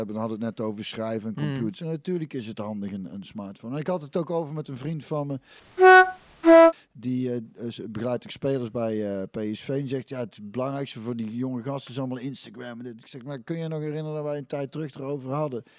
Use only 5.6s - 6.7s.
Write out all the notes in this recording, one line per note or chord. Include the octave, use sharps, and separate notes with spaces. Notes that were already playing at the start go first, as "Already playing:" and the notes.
F#4
E4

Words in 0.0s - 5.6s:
hebben, hadden het net over schrijven en Mm. computers. En natuurlijk is het handig een, een smartphone. En ik had het ook over met een vriend van me,